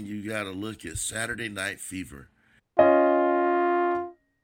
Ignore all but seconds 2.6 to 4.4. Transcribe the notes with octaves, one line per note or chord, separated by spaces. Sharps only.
C#4 F4 D#5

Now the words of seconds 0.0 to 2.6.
you got to look at Saturday Night Fever.